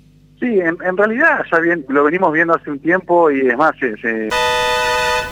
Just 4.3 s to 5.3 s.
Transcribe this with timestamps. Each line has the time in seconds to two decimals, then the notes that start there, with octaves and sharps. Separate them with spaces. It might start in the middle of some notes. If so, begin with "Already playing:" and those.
4.31 B4 D#5 A5